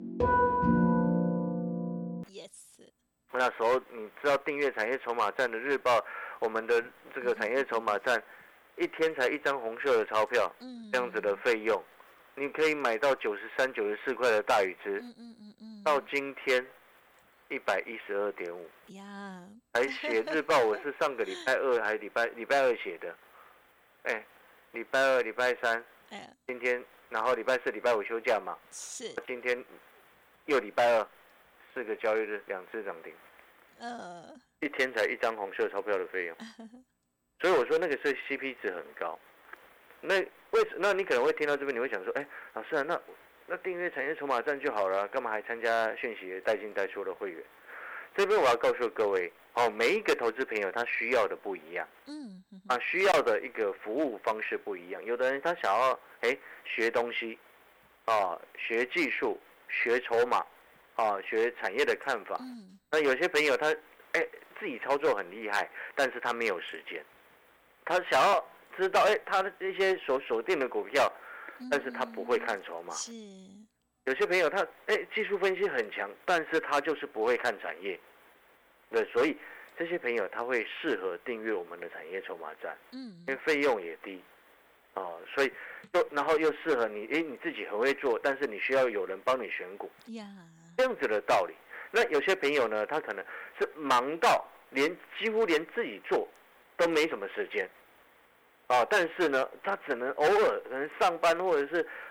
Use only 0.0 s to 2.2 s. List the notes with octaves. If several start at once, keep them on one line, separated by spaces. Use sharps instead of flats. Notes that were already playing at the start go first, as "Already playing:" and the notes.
Already playing: F#3 A#3 C#4 E4
B4
F3 A#3 D4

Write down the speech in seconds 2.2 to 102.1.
，yes，那时候你知道订阅产业筹码站的日报，我们的这个产业筹码站一天才一张红色的钞票，嗯，这样子的费用，你可以买到九十三、九十四块的大禹之，嗯，嗯嗯嗯，到今天一百一十二点五，呀，还写日报，我是上个礼拜二还礼拜礼拜二写的，哎，礼拜二、礼拜三，哎，今天然后礼拜四、礼拜五休假嘛，是，今天又礼拜二，四个交易日两次涨停。呃，一天才一张红色钞票的费用，所以我说那个是 CP 值很高。那为什？那你可能会听到这边，你会想说，哎，老师啊，那那订阅产业筹码站就好了，干嘛还参加讯息带进带出的会员？这边我要告诉各位，哦，每一个投资朋友他需要的不一样，嗯嗯啊，需要的一个服务方式不一样。有的人他想要哎学东西，啊，学技术，学筹码，啊，学产业的看法。嗯那有些朋友他哎自己操作很厉害，但是他没有时间，他想要知道哎他的这些所锁定的股票，嗯，但是他不会看筹码。是，有些朋友他哎技术分析很强，但是他就是不会看产业，对，所以这些朋友他会适合订阅我们的产业筹码站，嗯。因为费用也低，哦，所以又然后又适合你，哎你自己很会做，但是你需要有人帮你选股，呀，这样子的道理。那有些朋友呢，他可能是忙到连几乎连自己做都没什么时间，啊，但是呢，他只能偶尔可能上班或者是，